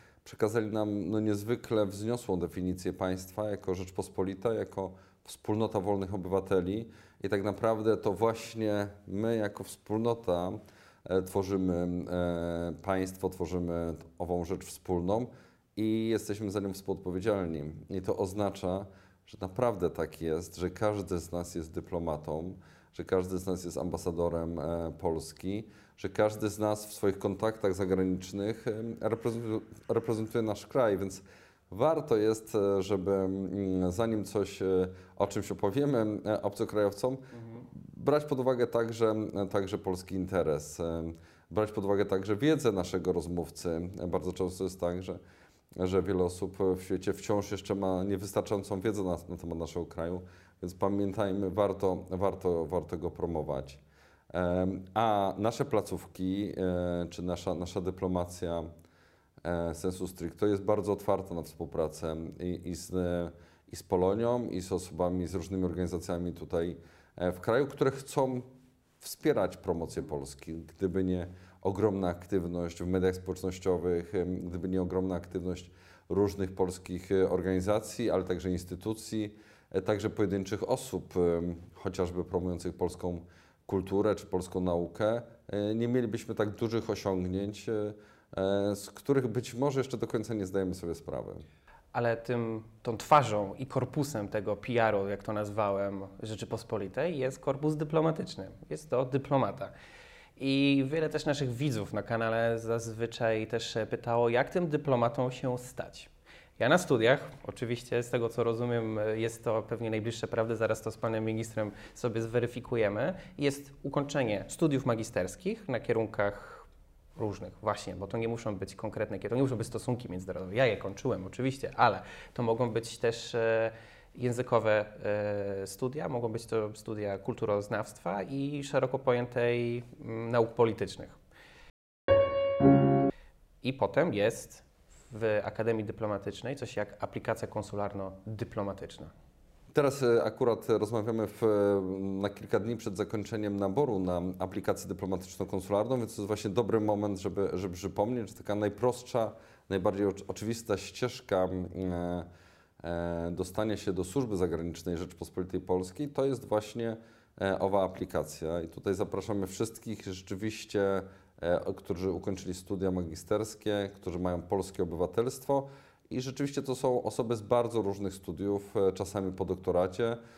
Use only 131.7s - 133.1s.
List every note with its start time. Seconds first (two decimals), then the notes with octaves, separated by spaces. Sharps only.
132.08 C#5
132.60 C#2 C#3 G3 C#4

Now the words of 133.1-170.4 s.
I potem jest w Akademii Dyplomatycznej coś jak aplikacja konsularno-dyplomatyczna. Teraz e, akurat rozmawiamy w, na kilka dni przed zakończeniem naboru na aplikację dyplomatyczno-konsularną, więc to jest właśnie dobry moment, żeby, żeby przypomnieć, że taka najprostsza, najbardziej oczywista ścieżka e, e, dostania się do służby zagranicznej Rzeczpospolitej Polskiej to jest właśnie owa aplikacja. I tutaj zapraszamy wszystkich rzeczywiście, którzy ukończyli studia magisterskie, którzy mają polskie obywatelstwo i rzeczywiście to są osoby z bardzo różnych studiów, e, czasami po doktoracie,